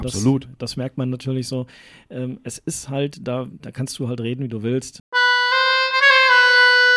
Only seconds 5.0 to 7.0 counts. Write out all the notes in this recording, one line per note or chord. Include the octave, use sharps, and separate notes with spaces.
B4
C5
C5
C#5
C5
B4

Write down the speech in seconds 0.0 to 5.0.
Absolut. Das, das, merkt man natürlich so. Ähm, es ist halt, da, da kannst du halt reden, wie du willst.